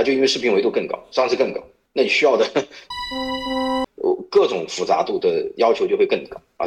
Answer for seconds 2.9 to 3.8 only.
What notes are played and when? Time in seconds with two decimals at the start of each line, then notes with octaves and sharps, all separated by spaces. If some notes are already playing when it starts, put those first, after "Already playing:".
Already playing: B5
3.11 C4
3.46 C4